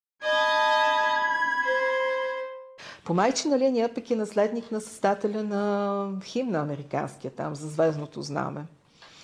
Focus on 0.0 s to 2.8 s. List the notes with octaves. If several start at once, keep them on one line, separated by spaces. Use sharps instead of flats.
D#5 A5 B5 G#6
C5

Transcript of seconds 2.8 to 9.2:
По майчина линия пък е наследник на създателя на химна американския, там за звездното знаме.